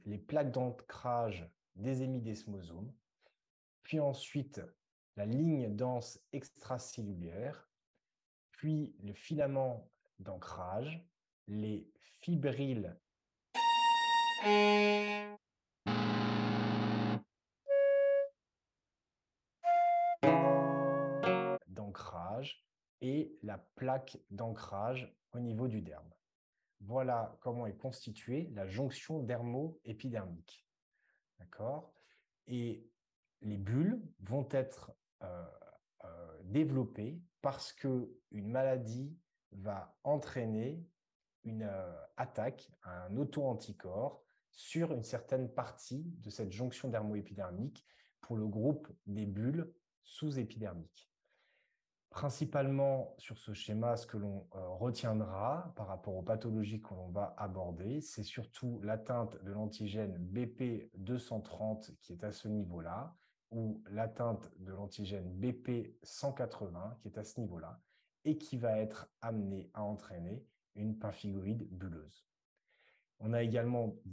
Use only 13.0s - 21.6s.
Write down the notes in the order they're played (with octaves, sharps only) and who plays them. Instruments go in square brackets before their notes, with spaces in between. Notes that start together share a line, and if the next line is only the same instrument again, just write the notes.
[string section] A#5
G#3
[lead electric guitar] A#2 G#3
[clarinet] C#5
[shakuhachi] F5
[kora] C#3 E3 [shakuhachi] D#4
[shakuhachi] C#5
[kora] F#3 A#3